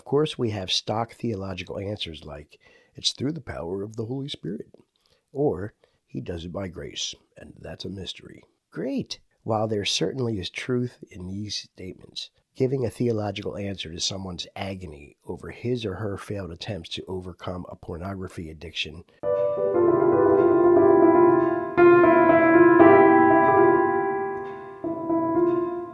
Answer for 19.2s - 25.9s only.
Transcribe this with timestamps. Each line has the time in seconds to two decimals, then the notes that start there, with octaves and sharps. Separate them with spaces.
19.23 B4 D5
19.57 G4 B4
19.74 F4 A4
19.88 E4 G4
20.00 F4 A4
20.12 G4 B4
20.25 E4 G4
20.39 F4
20.51 E4
20.64 F4
20.76 E4 G4
20.88 F4
21.02 E4
21.14 F4
21.78 F4
22.03 E4
22.29 E4
22.54 F4
22.79 E4 G4
23.31 E4
23.48 G4
23.56 F4
24.84 E4
25.09 E4
25.35 F4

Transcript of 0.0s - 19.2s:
course, we have stock theological answers like, it's through the power of the Holy Spirit, or he does it by grace, and that's a mystery. Great! While there certainly is truth in these statements, giving a theological answer to someone's agony over his or her failed attempts to overcome a pornography addiction